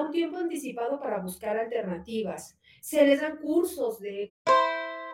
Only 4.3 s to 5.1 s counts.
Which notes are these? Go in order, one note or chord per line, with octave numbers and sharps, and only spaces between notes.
E4 C5